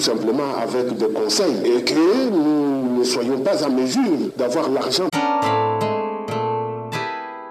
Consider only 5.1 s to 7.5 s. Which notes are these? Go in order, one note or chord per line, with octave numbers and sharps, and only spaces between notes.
B3 C#4 D4 A#4 F#5
A2 A3 C4 E4 F5 B5
G#3 A3
A#2 A3
E4 G4 G#4 B4 G#5 A5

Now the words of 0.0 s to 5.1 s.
simplement avec des conseils et que nous ne soyons pas en mesure d'avoir l'argent